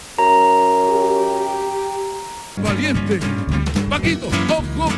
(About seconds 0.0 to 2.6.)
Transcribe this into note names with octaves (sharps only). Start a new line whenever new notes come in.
F#2 A#5
G4